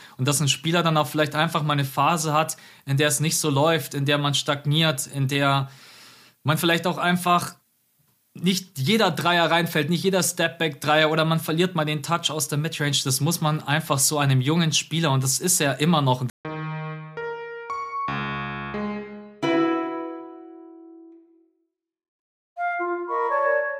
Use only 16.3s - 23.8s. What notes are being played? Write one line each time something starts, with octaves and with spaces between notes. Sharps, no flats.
D#3
A#4
C#6
C#2
G#3
E4 F#4 B4
F5
F4
A#4 D#5 B5 C#6
C#5 D5 A5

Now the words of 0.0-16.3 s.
Und dass ein Spieler dann auch vielleicht einfach mal eine Phase hat, in der es nicht so läuft, in der man stagniert, in der man vielleicht auch einfach nicht jeder Dreier reinfällt, nicht jeder Stepback-Dreier oder man verliert mal den Touch aus der Midrange. Das muss man einfach so einem jungen Spieler, und das ist er immer noch, und